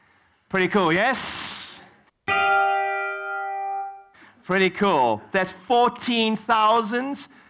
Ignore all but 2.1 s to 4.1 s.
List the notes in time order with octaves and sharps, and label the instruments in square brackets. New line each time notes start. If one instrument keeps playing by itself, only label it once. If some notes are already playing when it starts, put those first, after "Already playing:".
[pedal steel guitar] G4 D#5 F5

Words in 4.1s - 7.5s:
Pretty cool. That's 14,000,